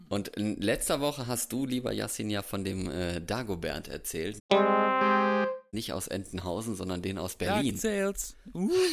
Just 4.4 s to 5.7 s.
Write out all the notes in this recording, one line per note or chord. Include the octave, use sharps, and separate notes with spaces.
G3 G#3 C4
G#3 G4 C5